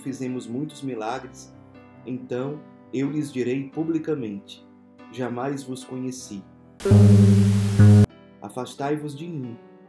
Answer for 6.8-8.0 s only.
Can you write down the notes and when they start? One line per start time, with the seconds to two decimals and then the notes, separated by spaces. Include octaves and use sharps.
6.85 G3
6.91 G#2 G#3
7.79 G#2 G#3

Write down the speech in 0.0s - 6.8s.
fizemos muitos milagres? Então eu lhes direi publicamente: Jamais vos conheci.